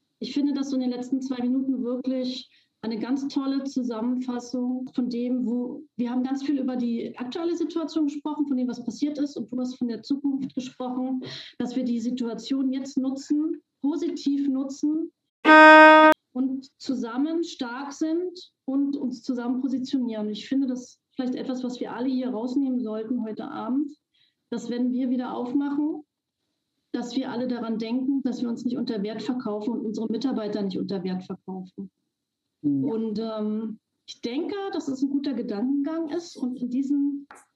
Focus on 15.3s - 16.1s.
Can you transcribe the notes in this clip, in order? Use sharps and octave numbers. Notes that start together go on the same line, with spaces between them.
D#4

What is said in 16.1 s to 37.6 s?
und zusammen stark sind und uns zusammen positionieren. Ich finde das vielleicht etwas, was wir alle hier rausnehmen sollten heute Abend, dass wenn wir wieder aufmachen, dass wir alle daran denken, dass wir uns nicht unter Wert verkaufen und unsere Mitarbeiter nicht unter Wert verkaufen. Ja. Und ähm, ich denke, dass es ein guter Gedankengang ist. Und in diesem